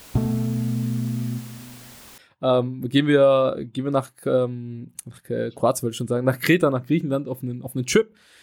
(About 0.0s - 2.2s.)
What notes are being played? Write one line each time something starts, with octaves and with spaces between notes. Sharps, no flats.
B2 A3